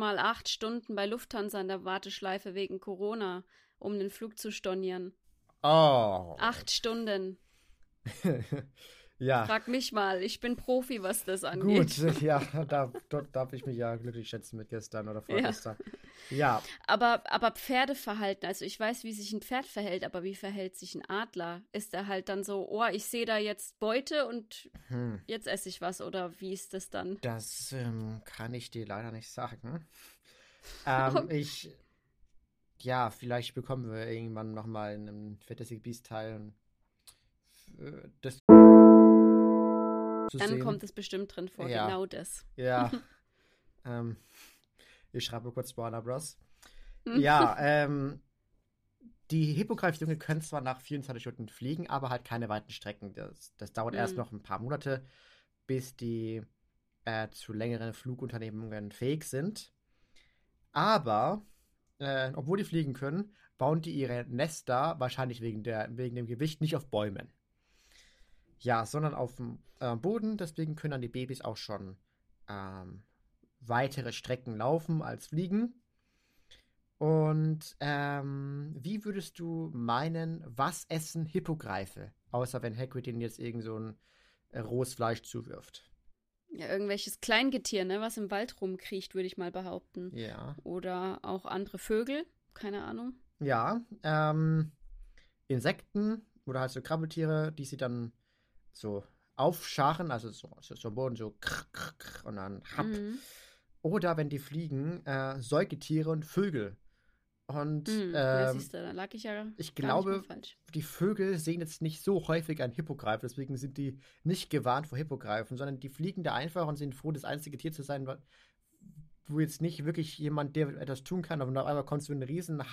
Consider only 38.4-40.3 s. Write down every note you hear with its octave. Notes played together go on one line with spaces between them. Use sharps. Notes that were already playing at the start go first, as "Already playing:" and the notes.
A3 E4 B4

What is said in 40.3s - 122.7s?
zu Dann sehen. Dann kommt es bestimmt drin vor, ja. genau das. Ja. ähm, ich schreibe kurz Warner Bros. ja, ähm, die Hippogreifjunge können zwar nach 24 Stunden fliegen, aber halt keine weiten Strecken. Das, das dauert mhm. erst noch ein paar Monate, bis die äh, zu längeren Flugunternehmungen fähig sind. Aber, äh, obwohl die fliegen können, bauen die ihre Nester wahrscheinlich wegen, der, wegen dem Gewicht nicht auf Bäumen. Ja, sondern auf dem äh, Boden. Deswegen können dann die Babys auch schon ähm, weitere Strecken laufen als fliegen. Und ähm, wie würdest du meinen, was essen Hippogreife? Außer wenn Hagrid ihnen jetzt irgend so ein äh, rohes Fleisch zuwirft. Ja, irgendwelches Kleingetier, ne, was im Wald rumkriecht, würde ich mal behaupten. Ja. Oder auch andere Vögel, keine Ahnung. Ja, ähm, Insekten oder halt so Krabbeltiere, die sie dann so aufscharen, also so, so, so Boden so krr, krr, krr, und dann happ. Mhm. Oder wenn die fliegen, äh, Säugetiere und Vögel. Und mhm, ähm, du, da lag ich ja ich glaube, die Vögel sehen jetzt nicht so häufig einen Hippogreif, deswegen sind die nicht gewarnt vor Hippogreifen, sondern die fliegen da einfach und sind froh, das einzige Tier zu sein, wo jetzt nicht wirklich jemand, der etwas tun kann, aber auf einmal kommt so ein riesen